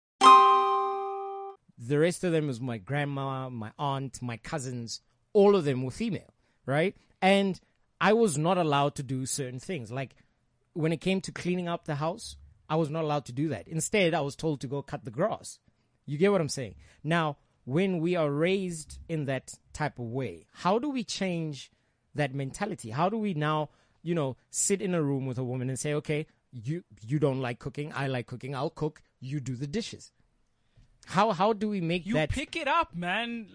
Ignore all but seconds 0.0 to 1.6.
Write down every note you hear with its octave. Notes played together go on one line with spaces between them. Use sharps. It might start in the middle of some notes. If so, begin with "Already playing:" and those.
G4 C6 D#6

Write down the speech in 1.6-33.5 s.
The rest of them was my grandma my aunt my cousins all of them were female right? And I was not allowed to do certain things. Like when it came to cleaning up the house I was not allowed to do that. Instead I was told to go cut the grass. You get what I'm saying? Now, when we are raised in that type of way, how do we change that mentality? How do we now, you know, sit in a room with a woman and say, okay, you, you don't like cooking. I like cooking. I'll cook. You do the dishes. How, how do we make you that? pick it up, man.